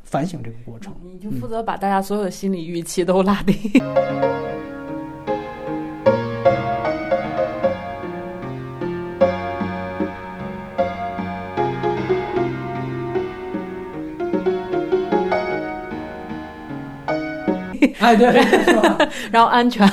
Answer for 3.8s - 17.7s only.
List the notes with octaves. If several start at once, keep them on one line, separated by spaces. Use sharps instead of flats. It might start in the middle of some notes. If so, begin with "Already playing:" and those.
Already playing: C#3 C5 D#5
C#5 F5
C#3
A#4 C#5
D#3
D#3
D#2 G#4 C5
D#3
A#2 A#4 C#5
C2 C#5 F5
D#3 D#5 F#5
C#5 F5
D#2
C5 D#5
F#2 C#5 F5
F3
C3
F3
F#2 C#5 F5
F#2
F#3
C#2
F#2 C#5 F5
F#2
C3 F4 G#4
F4 G#4
C2
F#4
C3 F4
C3
C2 F#4
F#3
D#3
F4
F#3
F#4
D#3 F4
F#4
F#3 F4 G#4
D#5 F#5
D#3
D#2
D#2
C#3
D#3 D#5 F#5
F#3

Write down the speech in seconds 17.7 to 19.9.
哎，对，然后安全。